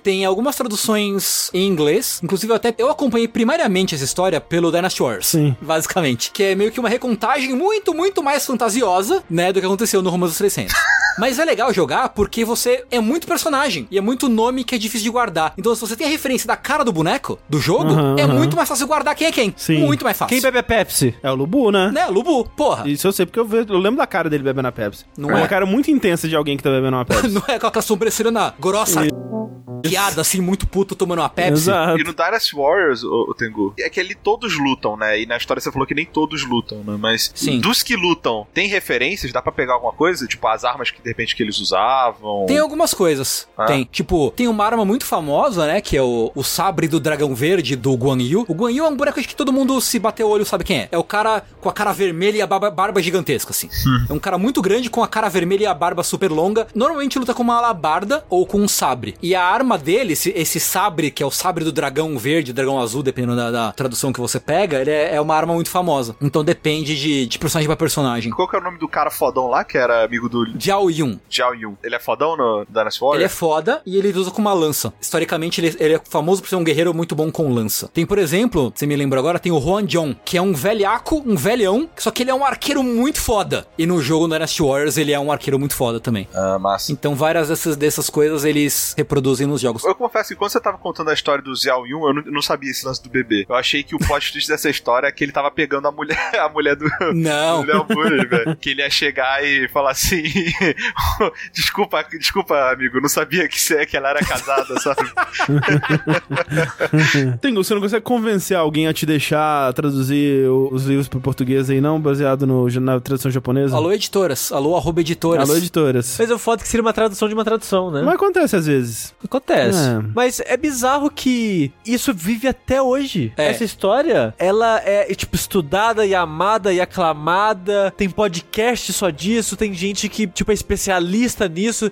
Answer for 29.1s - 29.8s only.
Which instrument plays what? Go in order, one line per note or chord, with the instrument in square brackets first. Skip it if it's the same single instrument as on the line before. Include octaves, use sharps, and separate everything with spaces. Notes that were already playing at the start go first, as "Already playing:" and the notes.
Already playing: [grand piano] B2 F#3 C4 G4 D5
[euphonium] A3
[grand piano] B2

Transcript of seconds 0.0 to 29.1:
Tem algumas traduções em inglês. Inclusive, eu até eu acompanhei primariamente essa história pelo Dynasty Wars. Sim. Basicamente. Que é meio que uma recontagem muito, muito mais fantasiosa, né, do que aconteceu no Romance dos 300. Mas é legal jogar porque você é muito personagem e é muito nome que é difícil de guardar. Então, se você tem a referência da cara do boneco, do jogo, Aham, é aham. muito mais fácil guardar quem é quem. Sim. Muito mais fácil. Quem bebe a Pepsi? é o Lubu, né? Né, Lubu? Porra. Isso eu sei porque eu, ve- eu lembro da cara dele bebendo a Pepsi. Não é é? uma cara muito intensa de alguém que tá bebendo uma Pepsi. Não é com aquela sobrancelha grossa, Isso.